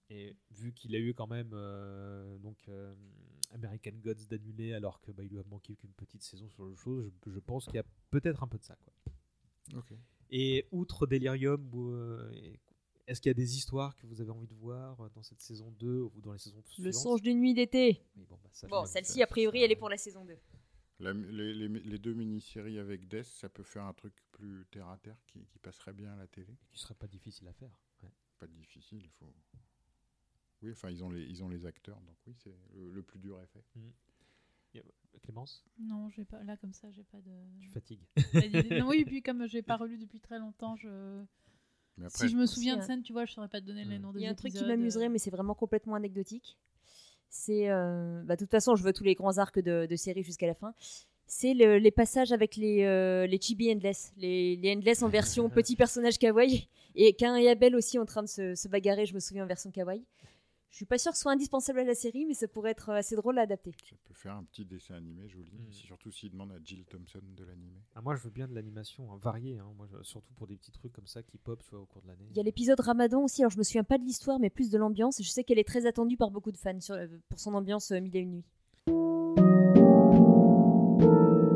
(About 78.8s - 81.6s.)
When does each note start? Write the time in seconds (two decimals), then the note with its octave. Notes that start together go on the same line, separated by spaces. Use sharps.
78.87 E4
79.36 E3 F#3 D#5
79.75 A3 A#3 C#4 G4
80.12 F3 A3 A#3
80.99 E3 D#4 A4 A#4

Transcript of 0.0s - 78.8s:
Et vu qu'il a eu quand même euh, donc euh, American Gods d'annuler alors que bah, il lui a manqué qu'une petite saison sur le show, je, je pense qu'il y a peut-être un peu de ça quoi. Et outre Delirium, euh, et- est-ce qu'il y a des histoires que vous avez envie de voir dans cette saison 2 ou dans les saisons Le suivantes? songe d'une nuit d'été. Bon, bah, Bon, celle-ci, a priori, ça- elle est pour la saison 2. La- les, les- les deux mini-séries avec Death, ça peut faire un truc plus terre à terre qui, qui passerait bien à la télé? Qui serait pas difficile à faire. ouais. Pas difficile, il faut. Oui, enfin, ils ont les, ils ont les acteurs, donc oui, c'est le, le plus dur est fait. Clémence, Non, j'ai pas. Là, comme ça, j'ai pas de. tu fatigues. non, oui, puis comme j'ai pas relu depuis très longtemps, je. Mais après, si je me souviens de Si, scène, tu vois, je saurais pas te donner les Mm. noms des Il y a un truc qui m'amuserait, mais c'est vraiment complètement anecdotique. C'est, euh, bah, de toute façon, je veux tous les grands arcs de, de série jusqu'à la fin. C'est le- les passages avec les, euh, les chibi endless, les, les endless en version petit personnage kawaii, et Cain et Abel aussi en train de se, se bagarrer, je me souviens en version kawaii. Je suis pas sûr que ce soit indispensable à la série, mais ça pourrait être assez drôle à adapter. ça peut faire un petit dessin animé joli, Mm. si- surtout s'ils demandent à Jill Thompson de l'animer. Ah, moi, je veux bien de l'animation hein, variée, hein, moi, je- surtout pour des petits trucs comme ça qui pop tu vois, au cours de l'année. Il y a l'épisode Ramadan aussi, alors je me souviens pas de l'histoire, mais plus de l'ambiance. Je sais qu'elle est très attendue par beaucoup de fans sur, euh, pour son ambiance euh, mille et une nuits.